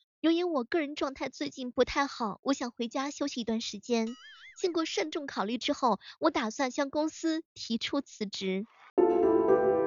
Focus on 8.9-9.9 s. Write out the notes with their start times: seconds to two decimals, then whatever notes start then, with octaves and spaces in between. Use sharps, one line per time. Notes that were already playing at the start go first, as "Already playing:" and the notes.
8.98 F4 A4
9.23 E4 G4
9.48 G4 B4